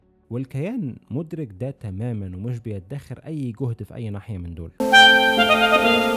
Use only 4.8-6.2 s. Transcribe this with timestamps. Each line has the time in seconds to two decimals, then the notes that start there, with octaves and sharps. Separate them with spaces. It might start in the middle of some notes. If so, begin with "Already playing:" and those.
Already playing: A3 C4
4.92 G5
5.37 A3 F5
5.48 D#5
5.60 F5
5.71 D#5
5.75 C4
5.82 A#3 F5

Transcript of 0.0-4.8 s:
والكيان مدرك ده تماما ومش بيدخر أي جهد في أي ناحية من دول.